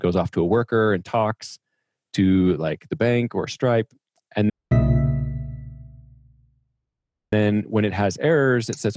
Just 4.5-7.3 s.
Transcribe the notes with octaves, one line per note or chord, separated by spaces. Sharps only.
B1 A#2 C#3 D#5 E5 B6